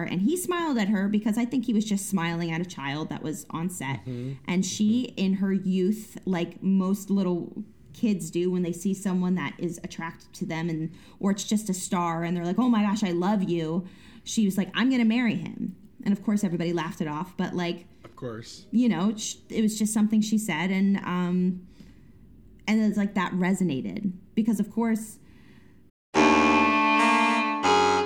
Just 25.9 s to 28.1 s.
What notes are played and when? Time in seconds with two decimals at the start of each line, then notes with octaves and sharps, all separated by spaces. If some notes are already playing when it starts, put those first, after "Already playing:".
26.15 D#2 A3 D4
26.99 A#3
27.63 F#2 G#4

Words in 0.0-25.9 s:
And he smiled at her because I think he was just smiling at a child that was on set. And she, in her youth, like most little kids do when they see someone that is attracted to them and or it's just a star and they're like oh my gosh i love you she was like i'm gonna marry him and of course everybody laughed it off but like Of course. you know it was just something she said and um and it's like that resonated. Because of course